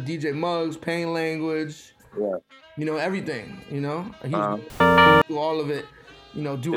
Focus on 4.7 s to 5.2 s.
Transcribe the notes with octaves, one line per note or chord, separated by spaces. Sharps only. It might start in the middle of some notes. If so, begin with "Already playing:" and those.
F2 A#4 D5
A#4 D5
D#3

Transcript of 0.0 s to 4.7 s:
DJ Muggs, Pain Language, Yeah. you know, everything, you know? He's Uh-huh. going